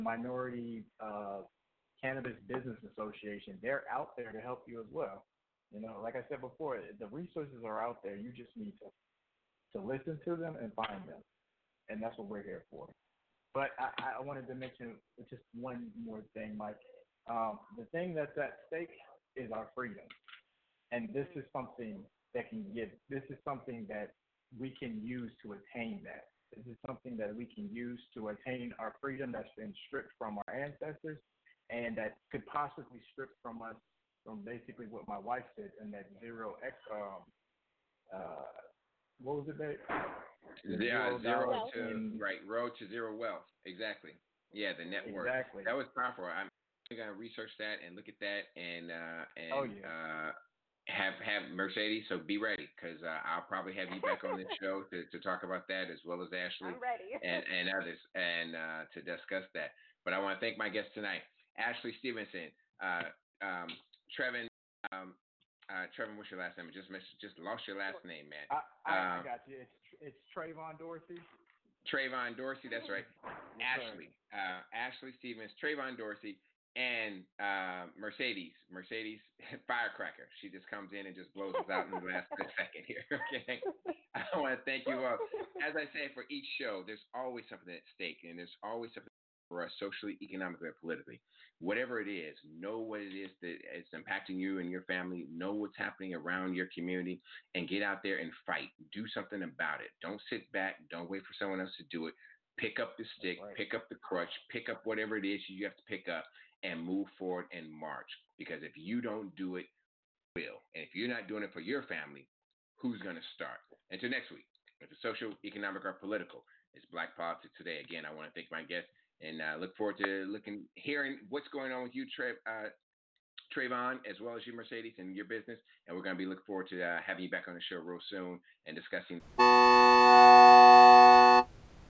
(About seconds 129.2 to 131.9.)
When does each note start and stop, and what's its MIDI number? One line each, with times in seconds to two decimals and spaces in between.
129.39 131.39 59
129.39 131.39 66
129.39 131.39 81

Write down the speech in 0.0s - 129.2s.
Minority uh, Cannabis Business Association. They're out there to help you as well. You know, like I said before, the resources are out there. You just need to to listen to them and find them, and that's what we're here for. But I, I wanted to mention just one more thing, Mike. Um, the thing that's at stake is our freedom, and this is something that can give. This is something that we can use to attain that. This is something that we can use to attain our freedom that's been stripped from our ancestors, and that could possibly strip from us from basically what my wife said in that zero X. Um, uh, what was it, babe? Yeah, Zero zero dollars to in- right road to zero wealth. Exactly. Yeah, the network. Exactly. That was powerful. I'm gonna research that and look at that and uh and Oh, yeah. uh have have Mercedes. So be ready because uh, I'll probably have you back on this show to, to talk about that as well as Ashlei I'm ready. and, and others and uh, to discuss that. But I want to thank my guests tonight, Ashlei Stevenson, uh, um, Trevin um, Uh, Trevor, what's your last name? I just missed, just lost your last name, man. I, I, Um, I got you. It's it's Tre'Von Dorsey. Tre'Von Dorsey, that's right. Ashlei, uh, Ashlei Stevens, Tre'Von Dorsey, and uh, Mercedes, Mercedes Firecracker. She just comes in and just blows us out in the last second here. Okay, I want to thank you all. As I say for each show, there's always something at stake, and there's always something for us socially, economically, or politically. Whatever it is, know what it is that is impacting you and your family. Know what's happening around your community, and get out there and fight. Do something about it. Don't sit back. Don't wait for someone else to do it. Pick up the stick, right. pick up the crutch, pick up whatever it is you have to pick up, and move forward and march. Because if you don't do it, will. And if you're not doing it for your family, who's going to start? Until next week, if it's social, economic, or political, it's Black Politics Today. Again, I want to thank my guests and uh, look forward to looking, hearing what's going on with you, Trev, uh, Tre'Von, as well as you, Mercedes, and your business. And we're going to be looking forward to uh, having you back on the show real soon and discussing